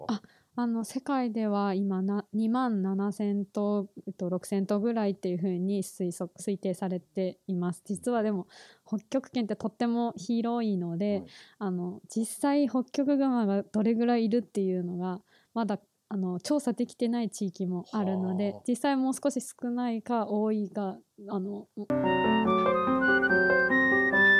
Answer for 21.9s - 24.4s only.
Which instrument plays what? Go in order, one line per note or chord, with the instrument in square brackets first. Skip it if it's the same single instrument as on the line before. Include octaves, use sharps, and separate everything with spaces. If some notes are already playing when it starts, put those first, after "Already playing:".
Already playing: [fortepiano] C3 D4
[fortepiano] F#3 [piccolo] A#5
[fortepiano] A3
[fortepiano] F#3 [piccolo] D6
[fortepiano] C5
[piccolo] D#6
[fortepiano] C4
[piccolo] F#6
[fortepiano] G4
[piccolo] F#6
[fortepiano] F#3 [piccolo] G6
[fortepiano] C5
[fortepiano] C4 [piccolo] A#6
[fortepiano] G4
[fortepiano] G3 [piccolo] A6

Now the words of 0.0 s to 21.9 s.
あ あの世界では今な2万7000頭、えっと、6000頭ぐらいっていうふうに推測推定されています。実はでも北極圏ってとっても広いので、はい。あの実際北極熊がどれぐらいいるっていうのがまだあの調査できてない地域もあるのではあ。実際もう少し少ないか多いかあの